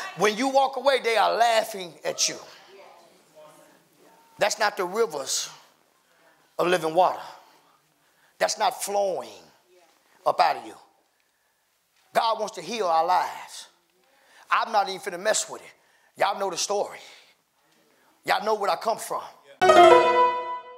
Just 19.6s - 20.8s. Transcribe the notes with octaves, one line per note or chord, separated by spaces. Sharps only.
F#4
D#5
F4
E5
B4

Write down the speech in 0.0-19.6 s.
when you walk away, they are laughing at you. That's not the rivers of living water. That's not flowing up out of you. God wants to heal our lives. I'm not even finna mess with it. Y'all know the story. Y'all know where I come from.